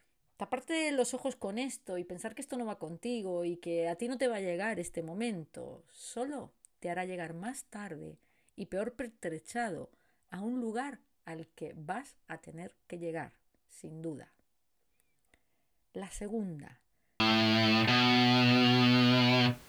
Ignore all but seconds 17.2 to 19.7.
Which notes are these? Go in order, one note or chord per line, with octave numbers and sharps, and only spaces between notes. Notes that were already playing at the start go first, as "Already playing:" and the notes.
Already playing: A2
B2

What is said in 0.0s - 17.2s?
Taparte los ojos con esto y pensar que esto no va contigo y que a ti no te va a llegar este momento, solo te hará llegar más tarde y peor pertrechado a un lugar al que vas a tener que llegar, sin duda. La segunda,